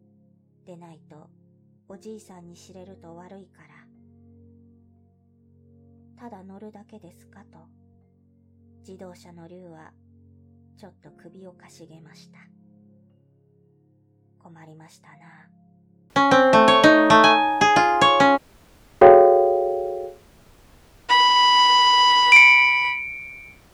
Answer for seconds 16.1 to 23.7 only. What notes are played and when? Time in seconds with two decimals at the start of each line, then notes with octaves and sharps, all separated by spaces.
16.16 C#4
16.31 C4
16.53 A3
16.68 C#5
16.83 D#4
17.10 A3
17.24 G#5
17.61 G#4
17.76 F4
18.01 C#5
18.20 C#4
19.01 F#4 G#4 A4 C#5 F5 G5
21.10 B5
22.32 C#7 D7